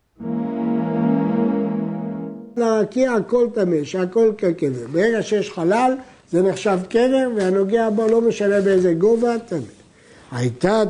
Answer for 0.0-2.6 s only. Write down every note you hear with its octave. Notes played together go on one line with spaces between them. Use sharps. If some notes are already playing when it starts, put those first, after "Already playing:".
E3 G#3 A#3 C#4